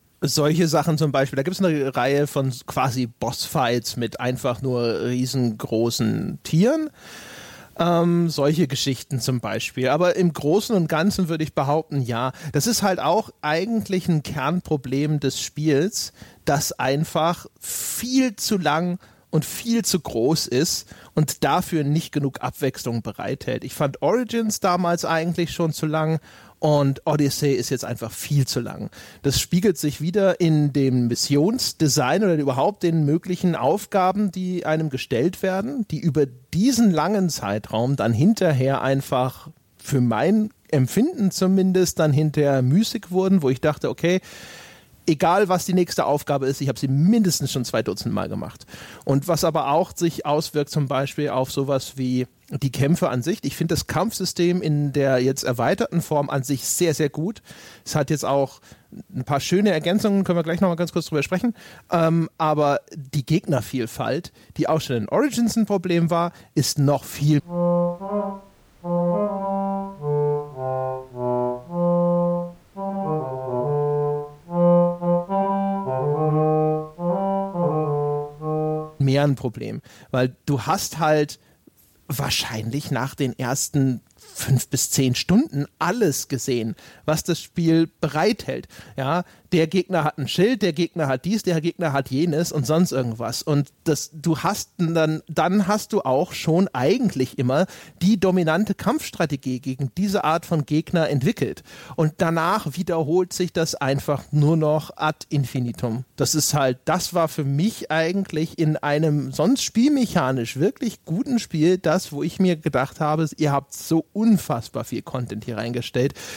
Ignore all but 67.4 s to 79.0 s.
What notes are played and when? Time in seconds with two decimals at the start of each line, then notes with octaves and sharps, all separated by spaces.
67.44 F3
68.00 G3
68.09 G#3
68.18 G3
68.84 F3
68.98 F3
69.12 G#3
69.26 G3
69.40 G3
69.96 D3
70.52 C3
71.09 B2
71.65 F3
72.77 G3
72.91 G3
73.05 D#3
73.20 C3
73.33 C3
73.47 B2
73.61 D3
74.46 F3
75.01 F3
75.29 G3
75.43 G3
75.86 C3
76.00 D3
76.14 D#3
76.27 D#3
76.98 F3
77.11 G3
77.54 F3
77.63 D3
77.68 D#3
77.82 D3
78.38 D#3